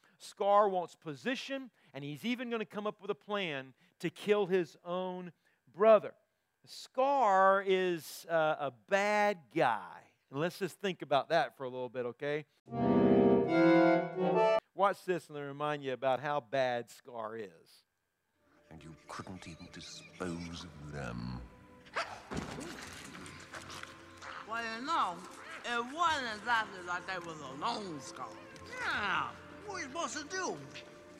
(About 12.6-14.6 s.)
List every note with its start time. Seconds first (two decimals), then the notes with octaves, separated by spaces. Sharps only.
12.68 E2 G2 C3 A#3
13.46 E3 F3 E4 F#4 F5 F#5
14.15 D#3 F3 F#3 F#4
14.34 A4 D5 E5 A5